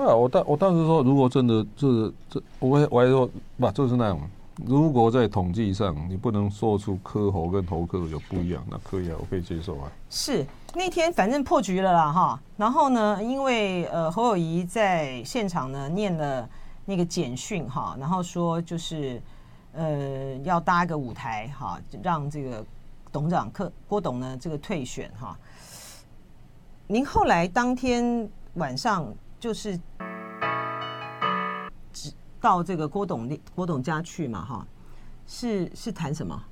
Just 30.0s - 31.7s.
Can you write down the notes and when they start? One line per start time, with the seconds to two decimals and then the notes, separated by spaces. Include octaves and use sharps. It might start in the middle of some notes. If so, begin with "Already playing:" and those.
Already playing: A2 F#3 A3
30.42 B2 A3 C#4 E4 G#5
30.81 F#5
31.01 G#5
31.22 D3 F#3 B3 D4 B5